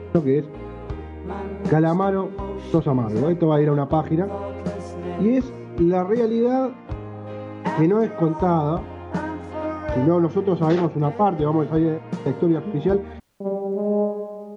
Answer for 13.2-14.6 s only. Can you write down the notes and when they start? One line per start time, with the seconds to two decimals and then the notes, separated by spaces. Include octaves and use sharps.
13.40 G3
13.75 G#3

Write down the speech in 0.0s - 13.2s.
que es Calamaro Sos Amargo. Esto va a ir a una página y es la realidad que no es contada, sino nosotros sabemos una parte, vamos a ir a la historia oficial,